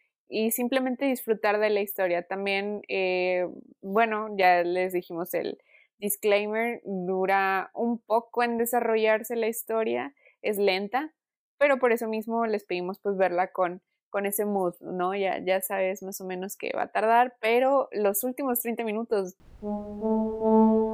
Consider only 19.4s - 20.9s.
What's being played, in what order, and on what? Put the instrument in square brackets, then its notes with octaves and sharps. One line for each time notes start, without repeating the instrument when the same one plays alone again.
[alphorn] G#3
A3
A3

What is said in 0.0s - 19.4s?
y simplemente disfrutar de la historia. También, eh, bueno, ya les dijimos el disclaimer, dura un poco en desarrollarse la historia, es lenta, pero por eso mismo les pedimos pues verla con, con ese mood, ¿no? Ya, ya sabes más o menos que va a tardar, pero los últimos 30 minutos